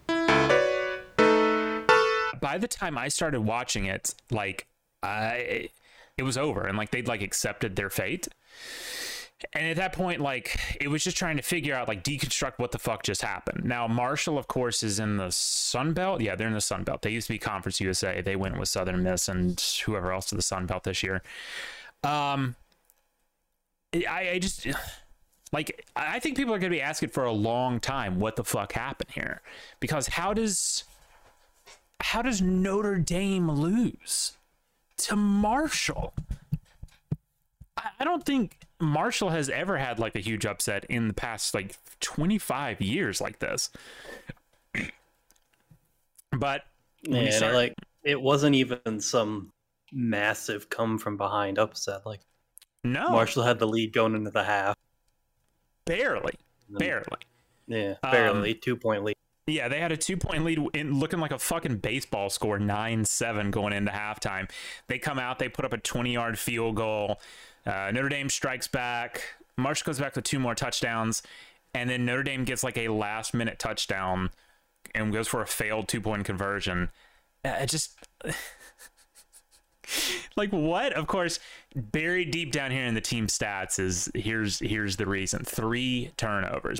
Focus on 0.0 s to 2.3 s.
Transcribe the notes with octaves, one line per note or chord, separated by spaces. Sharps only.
E4
C#2 E4 A4
F#4 B4 C#5 D5
A3 D#4 A4 B4
A4 B4 A5 C#6 F6